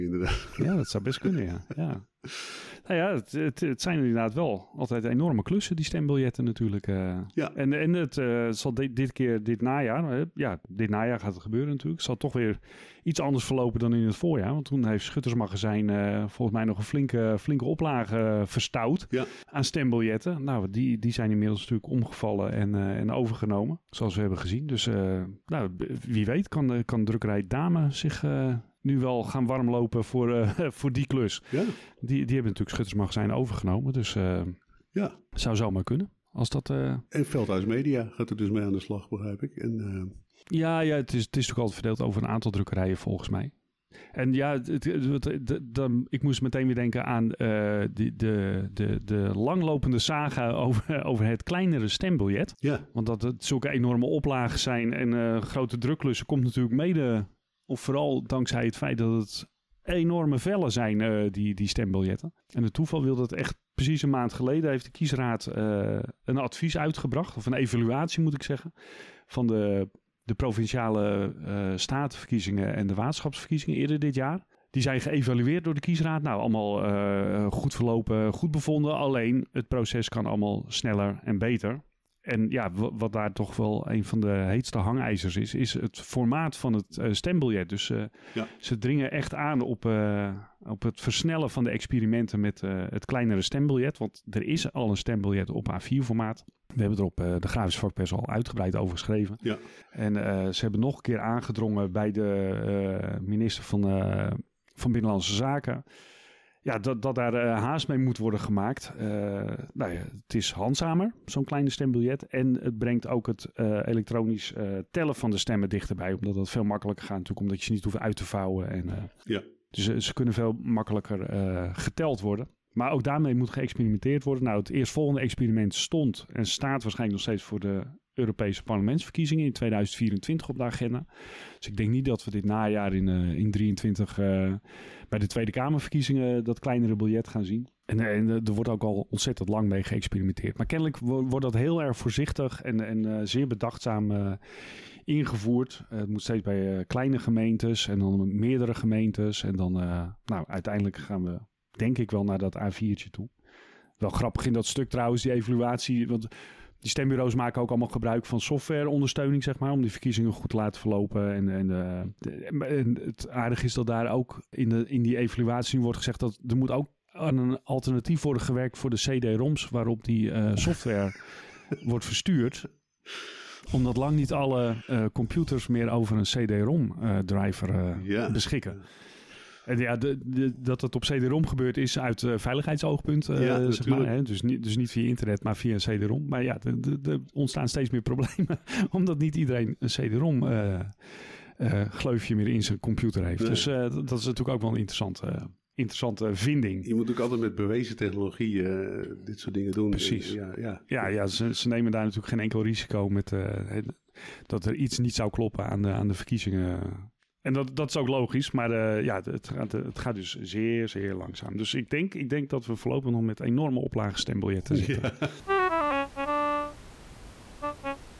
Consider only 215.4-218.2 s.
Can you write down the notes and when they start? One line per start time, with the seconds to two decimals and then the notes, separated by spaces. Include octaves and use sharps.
215.49 G4
215.59 F#4
215.70 E4
215.81 D4
215.92 C#4
216.17 C#4
216.26 D4
217.63 D4
217.84 C#4